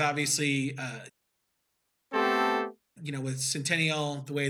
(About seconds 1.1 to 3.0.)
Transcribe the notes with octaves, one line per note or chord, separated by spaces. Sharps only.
A3 B3 C4 G4 A4 C5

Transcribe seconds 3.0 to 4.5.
you know with Centennial the way